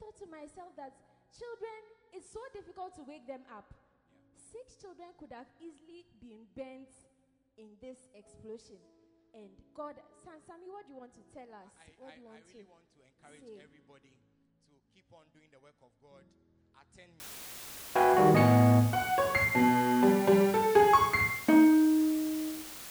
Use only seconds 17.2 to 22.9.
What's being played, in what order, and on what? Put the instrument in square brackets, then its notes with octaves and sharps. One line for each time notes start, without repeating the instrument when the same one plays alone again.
[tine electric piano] F#4 B4 E5 F5 G5 G#5
D#3 G3 F#4
A2 B3 D#5 G#5 C#6 C#7
[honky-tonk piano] F#5
C#5
C7
B2
G3
G3
A4
G#4
C#6
C7
[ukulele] D#4